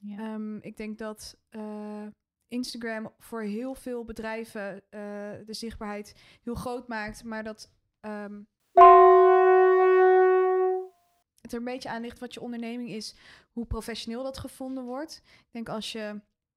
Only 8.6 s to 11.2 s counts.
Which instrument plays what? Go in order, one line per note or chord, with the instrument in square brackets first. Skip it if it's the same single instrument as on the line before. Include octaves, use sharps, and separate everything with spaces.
[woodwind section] F#4 [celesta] F5 C6